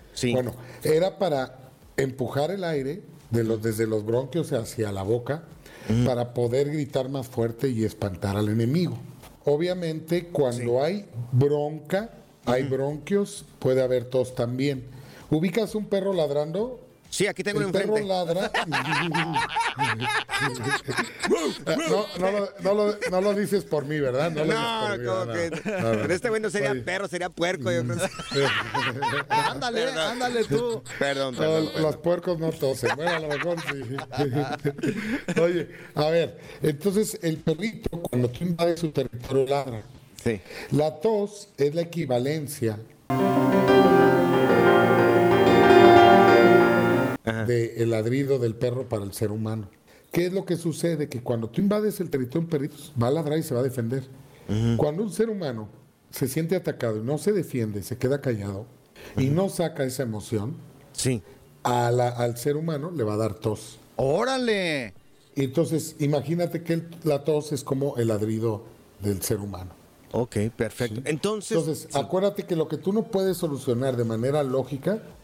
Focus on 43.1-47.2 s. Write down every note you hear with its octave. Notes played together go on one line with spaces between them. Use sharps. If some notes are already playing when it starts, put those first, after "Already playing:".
Already playing: C3 C5 F5
G3
C3
G3
C3 G4
F3
C3
F3
A#2 G4
F3 F4 A#4
A#2 G4 C5
F3
A#2 F4 A#4
F3
A#2 G4
F3 F4 A#4
A#2 G4
F4
G4
G3
F4
A#2 G4
G3
A#2 F4 A#4
F3
A#2
F3
C3